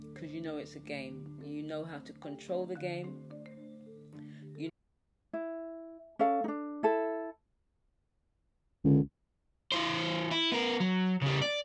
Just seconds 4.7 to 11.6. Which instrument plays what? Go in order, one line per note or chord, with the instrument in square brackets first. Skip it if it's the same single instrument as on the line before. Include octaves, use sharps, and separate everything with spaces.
[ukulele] E4
C#4 A4 F5
D4 D#4
E4 A4
[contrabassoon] C#2 [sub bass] D3
[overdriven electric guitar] E3 C5
E4
B3 A#4
F#3
C#3 G3
D5